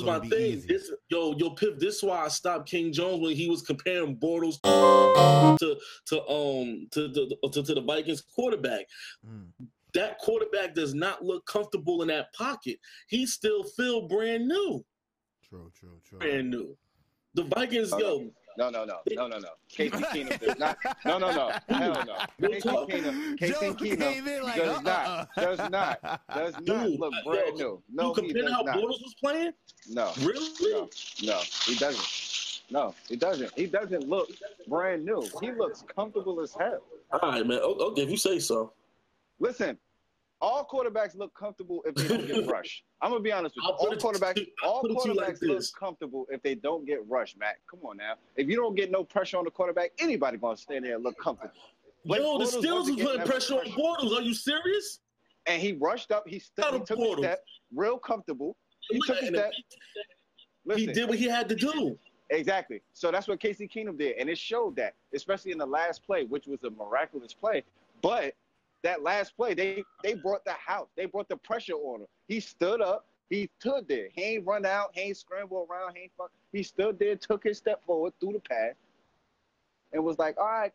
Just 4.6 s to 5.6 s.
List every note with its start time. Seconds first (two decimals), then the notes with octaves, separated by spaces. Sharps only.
4.64 G2 C#4 D4
4.82 C5
5.15 D3 F#3 A#3
5.42 D#4